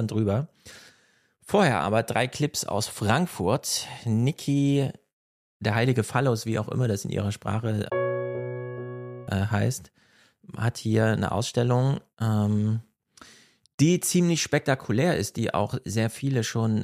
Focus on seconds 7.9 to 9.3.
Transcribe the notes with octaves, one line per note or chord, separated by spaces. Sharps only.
B2 C#5
B2
B2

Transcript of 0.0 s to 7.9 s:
und drüber. Vorher aber drei Clips aus Frankfurt. Niki, der heilige Phallus, wie auch immer das in ihrer Sprache